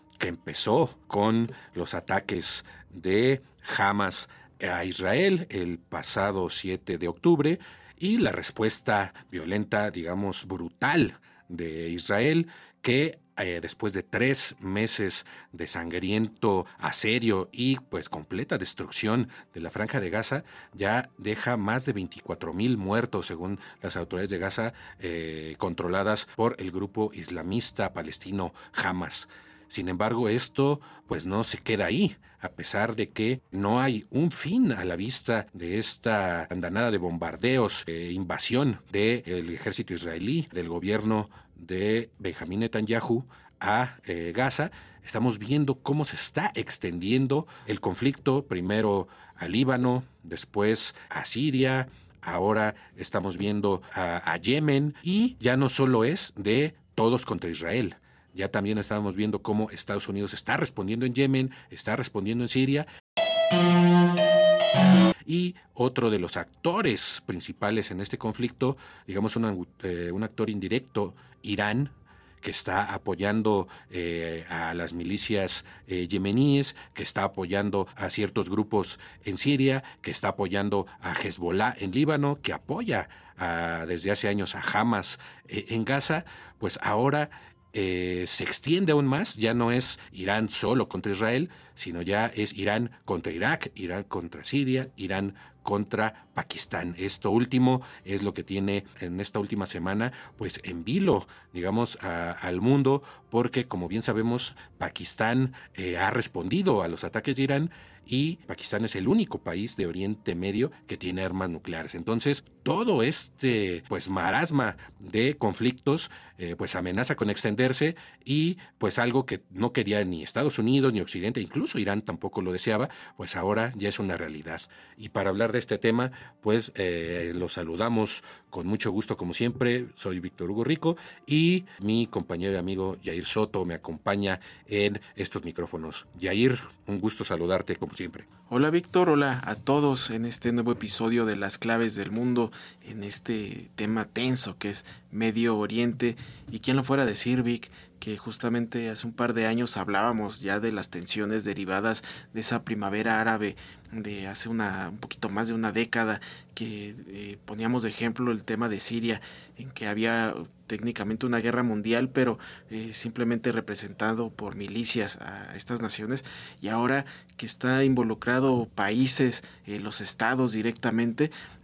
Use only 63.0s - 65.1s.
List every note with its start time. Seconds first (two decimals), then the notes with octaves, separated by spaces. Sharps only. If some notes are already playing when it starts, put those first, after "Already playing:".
63.18 E5
63.52 F3
64.18 D#5
64.61 E5
64.74 C#3 F#3
64.93 E4 C#5